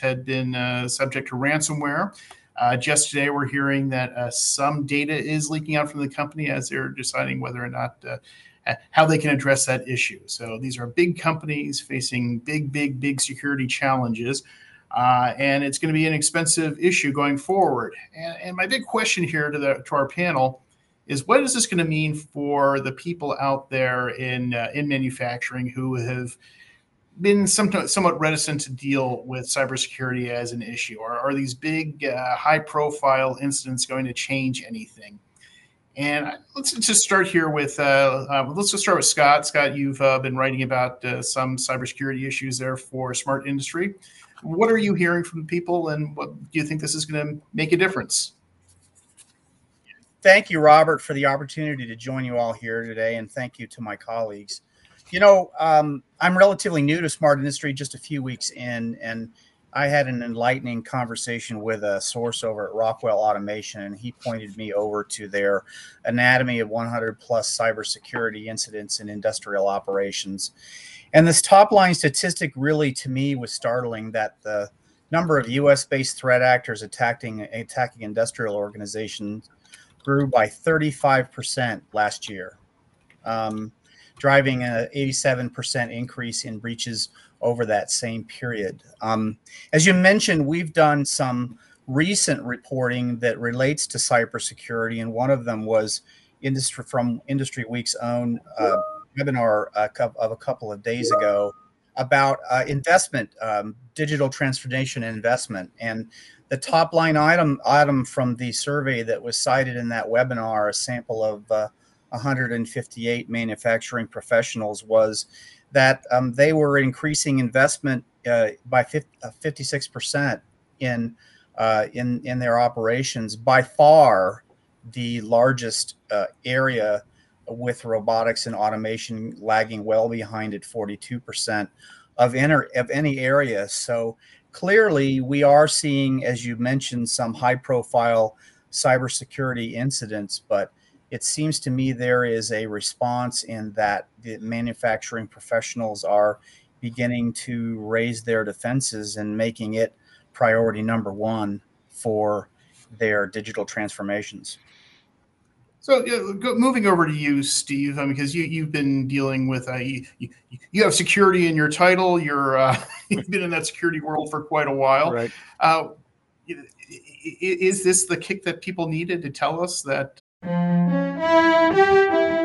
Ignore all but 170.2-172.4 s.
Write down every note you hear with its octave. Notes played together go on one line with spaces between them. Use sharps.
F3
C#4
E4
G4
E4